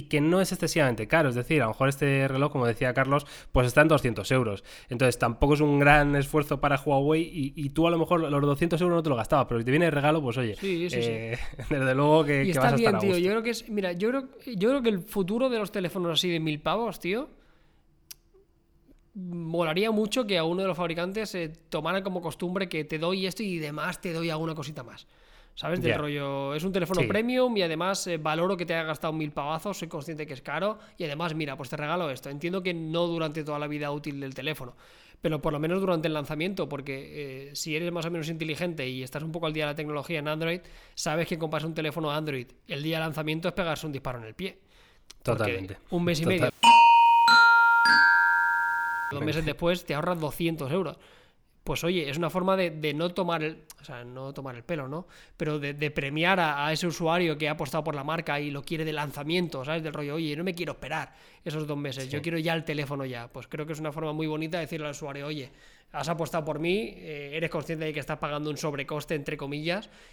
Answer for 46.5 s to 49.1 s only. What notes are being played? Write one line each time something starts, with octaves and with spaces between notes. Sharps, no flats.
A#5 D#7 F#7
F6
G6 G#6